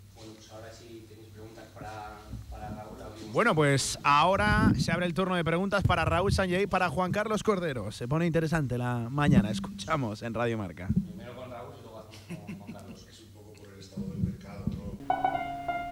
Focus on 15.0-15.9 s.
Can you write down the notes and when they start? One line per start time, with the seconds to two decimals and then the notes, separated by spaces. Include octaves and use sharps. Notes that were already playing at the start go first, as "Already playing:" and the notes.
Already playing: C#3
15.10 F#5
15.24 F#5
15.34 F5
15.68 F5